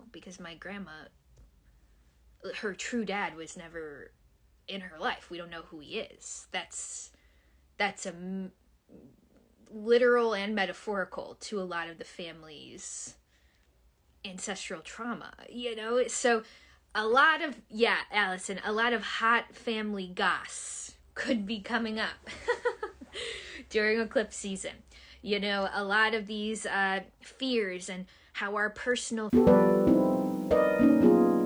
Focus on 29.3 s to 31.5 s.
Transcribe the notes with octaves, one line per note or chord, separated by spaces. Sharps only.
B3 F#4 G4 A4
F3 G3 B4 D5
C4 D#4 E4
A#4 B4 D5 D#5
A#3 C#4 D#4
F#3 B3 F4 G#4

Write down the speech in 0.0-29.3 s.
because my grandma, her true dad was never in her life. We don't know who he is. That's that's a m- literal and metaphorical to a lot of the family's ancestral trauma, you know? So a lot of, yeah, Allison, a lot of hot family goss could be coming up during eclipse season. You know, a lot of these uh, fears and how our personal